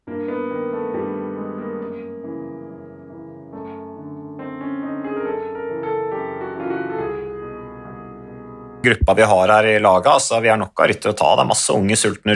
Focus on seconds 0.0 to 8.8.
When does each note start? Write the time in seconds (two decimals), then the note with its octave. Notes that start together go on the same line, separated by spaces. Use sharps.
0.07 G2 A#3
0.28 B3
0.50 D#3 A#3
0.73 A3
0.94 G2 G3
1.37 D#3 G#3
1.58 A#3
1.80 F#2
2.23 C#3 E3
2.67 F#2
3.10 C#3 E3
3.53 F#2 A3
3.96 D3
4.39 F#2 C4
4.61 C#4
4.82 D3 D#4
5.04 G#4
5.16 A#4
5.25 F#2 A4
5.55 A#4
5.69 C#3 E3
5.83 A4
6.11 F#2 G4
6.41 F#4
6.56 C#3 E3 F4
6.70 F#4
6.90 A4
6.98 C2 G#4
7.42 B2
7.85 C2
8.28 B2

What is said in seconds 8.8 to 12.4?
gruppa vi har her i laget. Altså, vi har nok av ryttere å ta. Det er masse unge, sultne